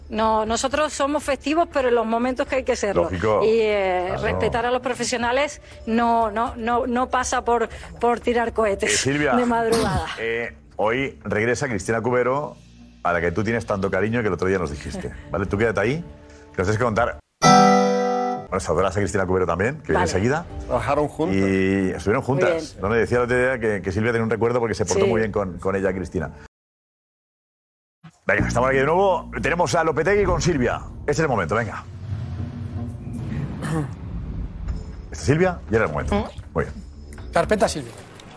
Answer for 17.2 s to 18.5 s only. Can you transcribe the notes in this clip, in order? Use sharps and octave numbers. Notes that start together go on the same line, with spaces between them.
G3 B3 G4 E5 A#5 D6